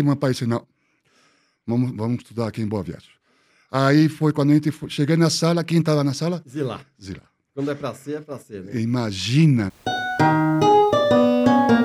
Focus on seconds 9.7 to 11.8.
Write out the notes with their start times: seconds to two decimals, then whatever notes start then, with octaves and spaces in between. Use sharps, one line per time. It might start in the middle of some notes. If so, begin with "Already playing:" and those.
9.86 F#5
10.19 D#3
10.62 G#4
10.93 D5
11.11 B3
11.46 C#4
11.69 A#3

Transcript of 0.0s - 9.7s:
meu pai disse, não, vamos, vamos estudar aqui em Boa Viagem. Aí foi quando a gente foi, cheguei na sala, quem estava na sala? Zilá. Zila. Quando é pra ser, é pra ser, né? Imagina,